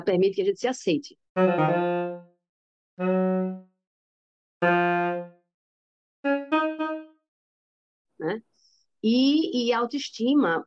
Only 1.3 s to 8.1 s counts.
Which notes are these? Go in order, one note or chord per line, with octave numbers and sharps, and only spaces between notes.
F#3
F3
D#3
F3
F#3
F3
C#4
D#4
D#4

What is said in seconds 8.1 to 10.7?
né? E, e autoestima,